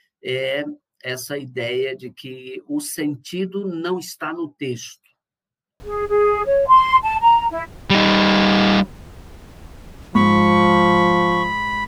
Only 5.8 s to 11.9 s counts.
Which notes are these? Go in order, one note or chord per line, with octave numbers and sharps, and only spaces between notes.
G#4
G#4
C#5
C6
A5
A#5
E4
G3 D#4
G#2 F3 B5 C#6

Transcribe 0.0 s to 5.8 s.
é essa ideia de que o sentido não está no texto,